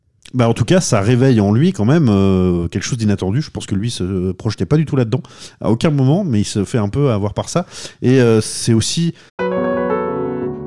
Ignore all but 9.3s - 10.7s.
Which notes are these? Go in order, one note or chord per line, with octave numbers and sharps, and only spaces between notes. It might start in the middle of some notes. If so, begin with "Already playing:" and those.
F#3 B4
C#5
E2
C#5
F#3 B4
E2 A4
C#3
F#4
E2
D2 F#4